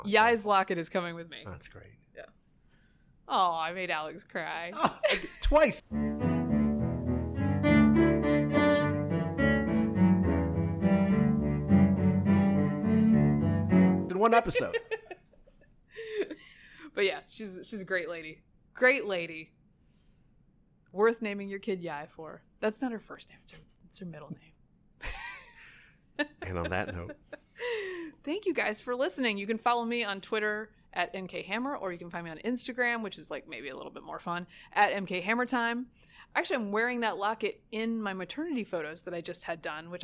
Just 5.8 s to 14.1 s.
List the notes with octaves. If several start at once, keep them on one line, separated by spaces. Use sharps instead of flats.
D2 D3
F#2 C#3 E3 B3
D2 D3
E2 B2
E2 B2
G2 D3 C#4
D2 C#3 E3 D4
D2 D3 E4
D2 D3 D4
F#2 D3 D4
G2 D3
F#2 E3
D2 D3 C#4
G2 E3 A3
G2 E3 F#3
E2 C#3 E3 F#3
G2 E3
F#2 E3 G3
D2 D3
D2 D3
F#2 C#3 E3 G3
G2 D3 F#3
F#2 C#3 E3 G3
G2 D3
F#2 D3 A3
D2 D3
G2 E3
F#2 C#3 E3 F#3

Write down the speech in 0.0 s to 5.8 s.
Yai's locket is coming with me. That's great. Yeah. Oh, I made Alex cry. Twice